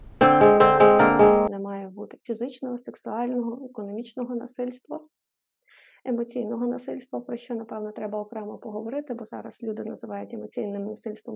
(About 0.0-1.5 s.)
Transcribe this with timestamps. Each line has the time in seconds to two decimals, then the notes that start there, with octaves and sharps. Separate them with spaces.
0.21 D3 C4 C5
0.41 G#3 C4
0.60 D3 C4 C5
0.80 G#3 C4
0.99 D3 A#3 A#4
1.19 G#3 C4